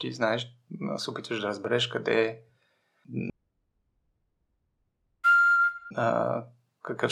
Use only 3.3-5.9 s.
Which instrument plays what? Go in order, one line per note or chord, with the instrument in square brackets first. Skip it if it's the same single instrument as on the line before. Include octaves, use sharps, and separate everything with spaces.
[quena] F6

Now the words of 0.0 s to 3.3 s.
ти знаеш, се опитваш да разбереш къде е